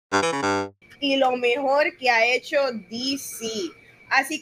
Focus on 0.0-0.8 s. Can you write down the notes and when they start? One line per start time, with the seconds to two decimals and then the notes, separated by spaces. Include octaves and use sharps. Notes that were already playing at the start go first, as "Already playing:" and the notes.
0.13 G2
0.23 E3
0.33 C#3
0.42 G2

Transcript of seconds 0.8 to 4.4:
y lo mejor que ha hecho DC. Así